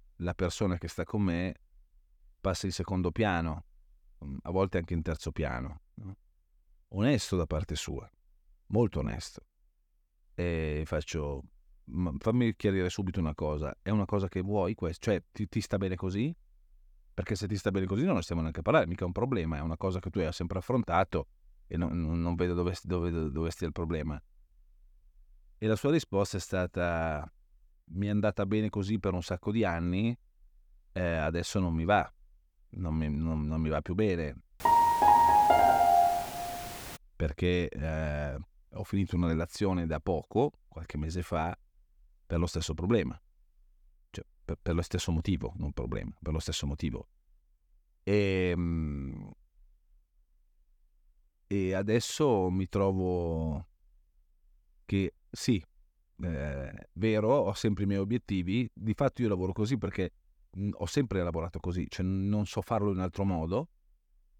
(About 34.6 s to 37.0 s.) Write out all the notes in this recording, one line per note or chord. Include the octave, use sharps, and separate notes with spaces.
A#5
G#5
A#5
G#5
F5
G5
F5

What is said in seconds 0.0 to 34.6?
la persona che sta con me passa in secondo piano, mm, a volte anche in terzo piano. No? Onesto da parte sua, molto onesto. E faccio, fammi chiarire subito una cosa, è una cosa che vuoi questo? Cioè ti, ti sta bene così? Perché se ti sta bene così non ne stiamo neanche a parlare, mica è un problema, è una cosa che tu hai sempre affrontato e non, non vedo dove, dove, dove stia il problema. E la sua risposta è stata, mi è andata bene così per un sacco di anni, eh, adesso non mi va, non mi, non, non mi, va più bene,